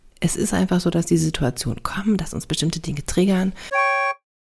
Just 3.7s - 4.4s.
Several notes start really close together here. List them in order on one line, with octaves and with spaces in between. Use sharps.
C#5 G5 C#6